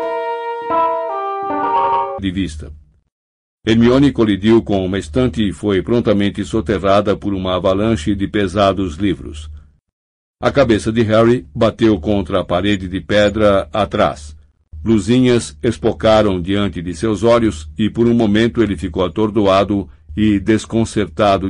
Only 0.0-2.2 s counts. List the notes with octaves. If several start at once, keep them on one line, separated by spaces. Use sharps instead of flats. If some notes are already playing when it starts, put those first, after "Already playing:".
Already playing: E4 A#4
E4
G4
D4
A#4
C#5
A#4
C#5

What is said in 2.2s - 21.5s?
de vista. Hermione colidiu com uma estante e foi prontamente soterrada por uma avalanche de pesados livros. A cabeça de Harry bateu contra a parede de pedra atrás. Luzinhas espocaram diante de seus olhos e por um momento ele ficou atordoado e desconcertado